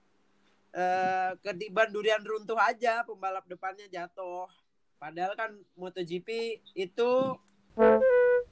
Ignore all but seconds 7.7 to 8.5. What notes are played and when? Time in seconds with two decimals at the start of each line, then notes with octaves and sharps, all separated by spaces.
7.79 A3 B4
7.89 C5
8.00 C5
8.09 B4